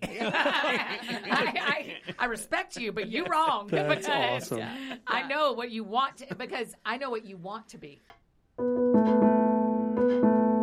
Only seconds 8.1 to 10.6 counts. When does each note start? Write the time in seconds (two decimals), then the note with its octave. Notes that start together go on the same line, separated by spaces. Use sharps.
8.58 B3
8.76 B3
8.94 A3
9.07 B3
9.22 A3
9.97 B3
10.23 A3